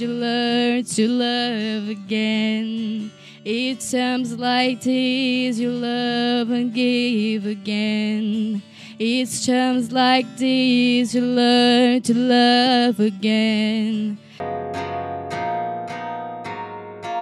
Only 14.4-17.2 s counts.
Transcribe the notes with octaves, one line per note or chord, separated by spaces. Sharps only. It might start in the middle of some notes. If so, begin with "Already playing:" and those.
Already playing: F#2 C#3 F3 G#3 B3
F#2 C#3 F3 G#3 B3
A#2 F3 B3 D#4
A#2 F3 B3 D#4
G#2 F#3 A#3 F4
F#3 A#3 F4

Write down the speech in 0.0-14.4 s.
you learn to love again. It's times like these you love and give again. It's times like these you learn to love again.